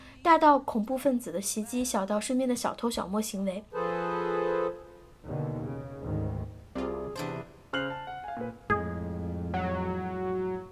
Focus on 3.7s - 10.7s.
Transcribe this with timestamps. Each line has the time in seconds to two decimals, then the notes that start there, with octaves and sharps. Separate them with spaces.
3.74 F3 G#4 A4 B4 C5 A5
5.24 D#2 B2 D3 D#3
5.61 C#3
6.01 D2 G#2 D#3
6.75 C2 C3 C4 F4 G#4 D5
7.16 E2 C3 D4 C5 A5
7.73 C#3 C5 F6 F#6 C7 F#7
7.90 A5
8.07 F#5
8.24 F5 G#5
8.37 A#2 B4
8.70 F2 A2 G#3 G#4
9.54 F#3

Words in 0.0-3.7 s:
大到恐怖分子的袭击，小到身边的小偷小摸行为。